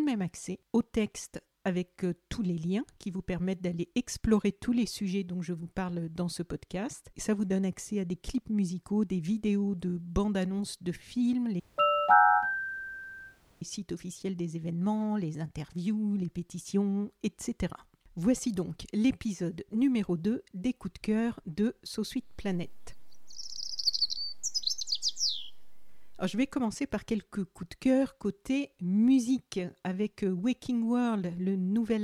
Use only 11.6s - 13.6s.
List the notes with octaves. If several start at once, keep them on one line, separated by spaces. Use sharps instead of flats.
D5 E6 F7
F#5 G#5 A#5 E6 F#6 G6
G6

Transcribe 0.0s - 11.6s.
même accès au texte avec euh, tous les liens qui vous permettent d'aller explorer tous les sujets dont je vous parle dans ce podcast. ça vous donne accès à des clips musicaux, des vidéos de bandes-annonces de films, les